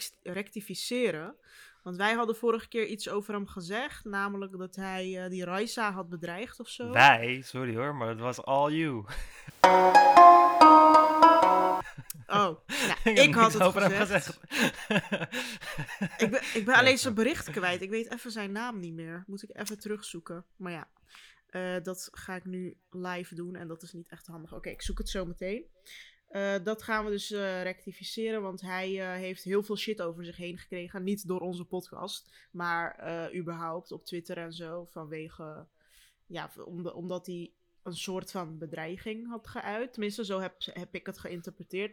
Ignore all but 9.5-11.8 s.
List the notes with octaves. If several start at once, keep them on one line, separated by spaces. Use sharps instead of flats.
F#3
G#5
F4
D#4
D#4
E4
F#3